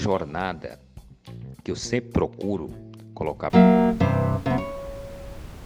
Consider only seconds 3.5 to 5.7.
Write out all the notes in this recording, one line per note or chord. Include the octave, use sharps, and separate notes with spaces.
F#3 A#3 F4 E5
G2 C3 E3 C5
C3 B3
C#5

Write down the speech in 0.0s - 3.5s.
jornada que eu sempre procuro colocar